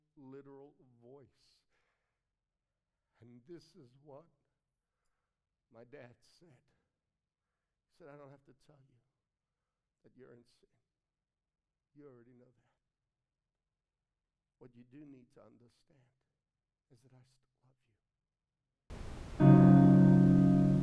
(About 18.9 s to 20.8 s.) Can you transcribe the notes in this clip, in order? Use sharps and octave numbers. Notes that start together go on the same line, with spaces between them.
C#3 F3 F#3 D#4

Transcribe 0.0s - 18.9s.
literal voice. And this is what my dad said. He said, I don't have to tell you that you're in sin. You already know that. What you do need to understand is that I still love you.